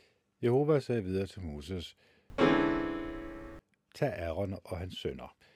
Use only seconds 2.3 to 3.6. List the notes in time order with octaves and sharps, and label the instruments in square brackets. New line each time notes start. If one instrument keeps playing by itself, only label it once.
[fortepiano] D3 E3 G#3 C4 C#4